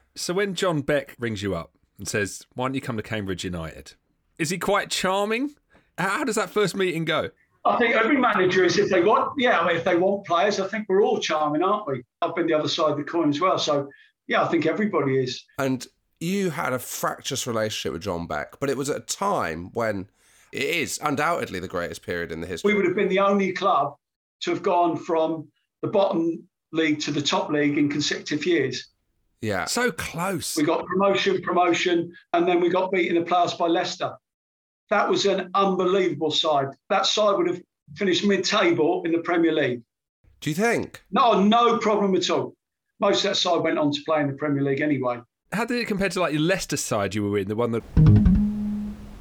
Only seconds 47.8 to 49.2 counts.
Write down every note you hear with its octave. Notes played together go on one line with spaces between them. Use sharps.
D#3
G#2
G#3
F#3
G#3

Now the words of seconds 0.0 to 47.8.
So when John Beck rings you up and says, "Why don't you come to Cambridge United?" Is he quite charming? How does that first meeting go? I think every manager is if they want, yeah, I mean, if they want players, I think we're all charming, aren't we? I've been the other side of the coin as well. So yeah, I think everybody is. And you had a fractious relationship with John Beck, but it was at a time when it is undoubtedly the greatest period in the history. We would have been the only club to have gone from the bottom league to the top league in consecutive years. Yeah. So close. We got promotion, promotion, and then we got beat in the playoffs by Leicester. That was an unbelievable side. That side would have finished mid-table in the Premier League. Do you think? No, no problem at all. Most of that side went on to play in the Premier League anyway. How did it compare to like your Leicester side you were in, the one the